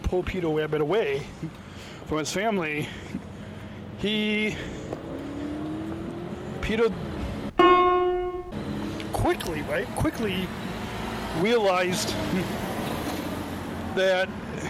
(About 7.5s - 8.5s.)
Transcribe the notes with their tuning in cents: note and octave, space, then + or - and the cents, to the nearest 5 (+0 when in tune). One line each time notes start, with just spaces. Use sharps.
F#4 -45